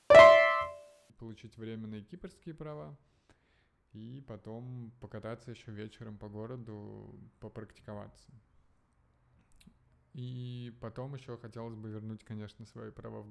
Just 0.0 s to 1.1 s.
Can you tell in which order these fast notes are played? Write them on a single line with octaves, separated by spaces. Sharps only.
D5 E5 C6